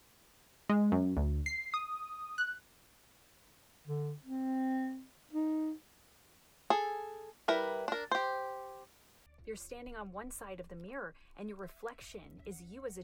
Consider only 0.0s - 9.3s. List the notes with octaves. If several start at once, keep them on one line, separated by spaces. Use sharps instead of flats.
G#3
F#2
D2
C7
D#6
F#6
D3
C4
D#4
G#4 A4
G3 E4 A#4 B4
D4 A#4
G4 C5